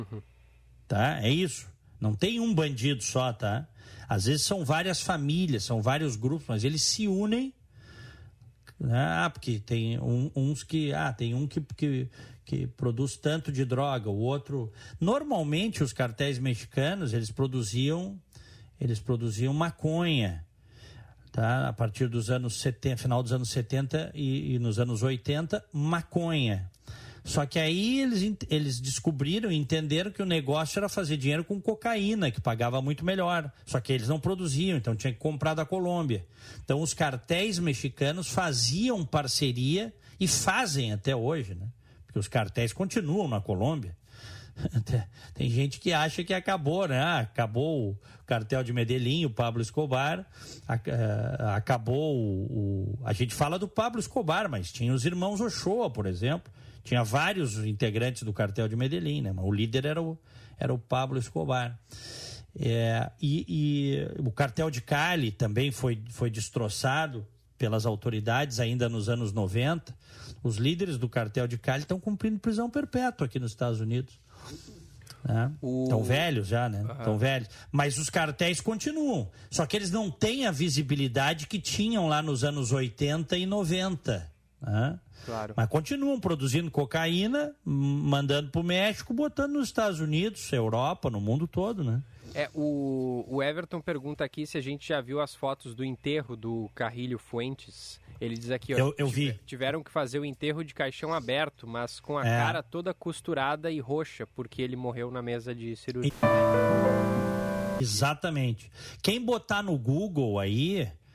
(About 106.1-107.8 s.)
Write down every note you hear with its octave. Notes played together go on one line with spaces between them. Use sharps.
A2 D5
B4
E3 G3
C5
A2